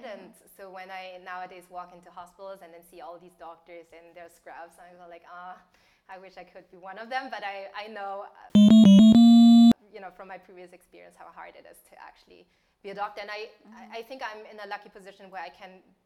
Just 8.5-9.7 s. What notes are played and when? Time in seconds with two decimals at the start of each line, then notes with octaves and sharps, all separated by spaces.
8.55 G#3
8.70 A3
8.85 G3
8.99 A3
9.15 A#3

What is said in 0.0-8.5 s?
Mm-hmm. And so when I nowadays walk into hospitals and then see all these doctors in their scrubs, I'm like, ah, oh, I wish I could be one of them. But I, I know, uh,